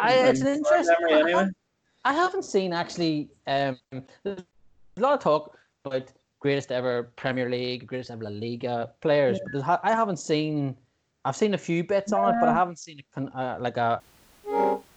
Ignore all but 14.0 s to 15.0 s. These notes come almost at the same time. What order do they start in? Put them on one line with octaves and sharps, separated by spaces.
G#4 C#4 A#4 G3 C4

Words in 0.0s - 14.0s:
I, it's an interesting memory anyway. I, haven't seen actually. Um, there's a lot of talk about greatest ever Premier League, greatest ever La Liga players, yeah. but I haven't seen I've seen a few bits on it, but I haven't seen a, uh, like a,